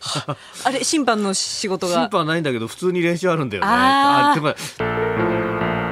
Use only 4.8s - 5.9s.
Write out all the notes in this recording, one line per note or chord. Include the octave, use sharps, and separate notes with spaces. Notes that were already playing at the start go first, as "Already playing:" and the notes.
Already playing: A#1 A4
A4
A#4
A2 F3
C5
A#1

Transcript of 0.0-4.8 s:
あれ審判の仕事が。審判ないんだけど普通に練習あるんだよね。ああ